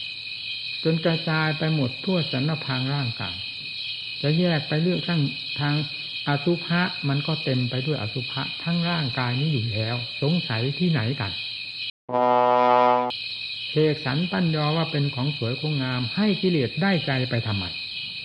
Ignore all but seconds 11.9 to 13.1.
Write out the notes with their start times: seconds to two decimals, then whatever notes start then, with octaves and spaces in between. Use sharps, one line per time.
12.10 B2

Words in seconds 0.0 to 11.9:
จนกระจายไปหมดทั่วสรรพางร่างกายจะแยกไปเรื่องทั้งทางอสุภะมันก็เต็มไปด้วยอสุภะทั้งร่างกายนี้อยู่แล้ว สงสัยที่ไหนกัน